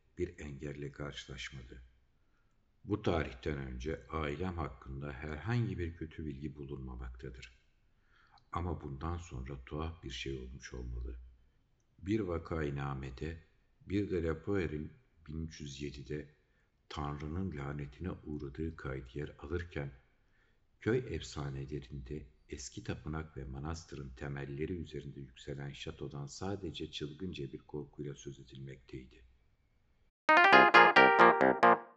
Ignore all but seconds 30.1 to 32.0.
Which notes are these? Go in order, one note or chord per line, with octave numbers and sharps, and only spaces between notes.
D#4
F4
G4
C2 F4 G#4
A#2 F3 A#3 F4 G#4
C2 G4 A#4
A#2 F3 A#3
C2
A#2 F3 A#3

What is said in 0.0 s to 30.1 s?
bir engelle karşılaşmadı. Bu tarihten önce ailem hakkında herhangi bir kötü bilgi bulunmamaktadır. Ama bundan sonra tuhaf bir şey olmuş olmalı. Bir vakainamede bir de Lapoer'in 1307'de Tanrı'nın lanetine uğradığı kaydı yer alırken köy efsanelerinde eski tapınak ve manastırın temelleri üzerinde yükselen şatodan sadece çılgınca bir korkuyla söz edilmekteydi.